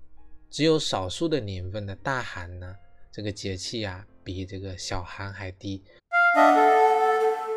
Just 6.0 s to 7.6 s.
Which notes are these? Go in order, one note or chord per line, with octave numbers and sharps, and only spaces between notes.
F5
D4 D#5 E5 F#5
A4
A4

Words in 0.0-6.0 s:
只有少数的年份的大寒呢，这个节气啊比这个小寒还低。